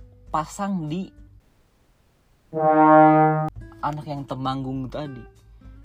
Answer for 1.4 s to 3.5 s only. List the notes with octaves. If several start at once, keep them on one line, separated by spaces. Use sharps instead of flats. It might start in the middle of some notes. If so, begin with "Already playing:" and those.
D#3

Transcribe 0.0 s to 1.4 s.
pasang di